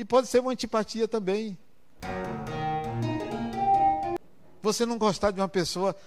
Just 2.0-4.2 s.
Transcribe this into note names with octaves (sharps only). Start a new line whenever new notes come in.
F#2
D2
D#3
A#2
D#4
G#4
A#3
G4
D#4
F4